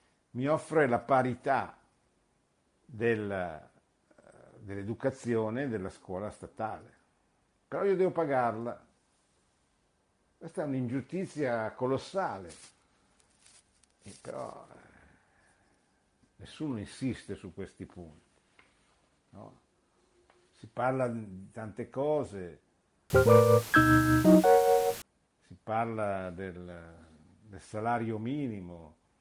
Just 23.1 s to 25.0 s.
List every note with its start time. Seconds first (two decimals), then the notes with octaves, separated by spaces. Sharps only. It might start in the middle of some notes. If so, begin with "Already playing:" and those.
23.13 D#2 A2 G4 C5 F6
23.25 A2 A#4 B4 D5 D6
23.74 D2 B2 D#4 E6 G6 G#6
24.24 F#3 D#4 E4 D#5
24.44 A#4 C#5 F#5